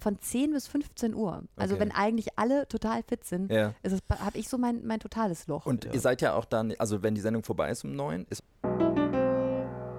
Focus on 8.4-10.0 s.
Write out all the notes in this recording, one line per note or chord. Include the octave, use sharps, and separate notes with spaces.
B1 B2 G#3
E4
D4
C4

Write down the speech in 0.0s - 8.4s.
von 10 bis 15 Uhr. Also Okay. wenn eigentlich alle total fit sind, Ja. ist es, habe ich so mein, mein totales Loch. Und ihr seid ja auch dann, also wenn die Sendung vorbei ist um neun, ist